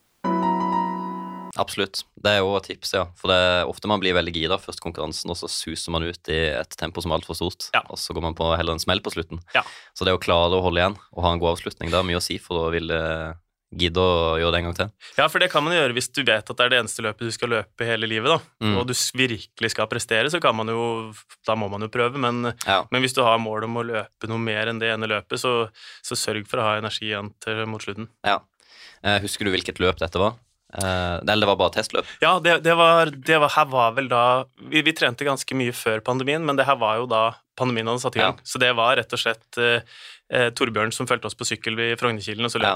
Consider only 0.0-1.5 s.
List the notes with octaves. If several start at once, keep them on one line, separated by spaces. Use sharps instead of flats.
F#3 B3 E4 B5
A#5
B5
A#5